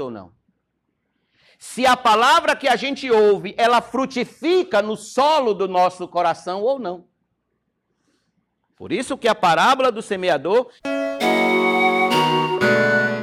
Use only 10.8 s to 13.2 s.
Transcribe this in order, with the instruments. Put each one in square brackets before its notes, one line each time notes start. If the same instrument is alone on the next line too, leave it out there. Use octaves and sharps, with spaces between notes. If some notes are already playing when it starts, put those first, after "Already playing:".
[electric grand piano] C#4 [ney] E5
[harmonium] F#3 G#4 [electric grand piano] A#3 E4 [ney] D#5 [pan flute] F#5
[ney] F#4
[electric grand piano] D#3 B3 [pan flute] A#5
[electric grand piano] B2 G#3 A3 [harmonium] D3 [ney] D5 [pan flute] F#6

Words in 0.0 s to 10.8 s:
ou não se a palavra que a gente ouve, ela frutifica no solo do nosso coração ou não. Por isso que a parábola do semeador,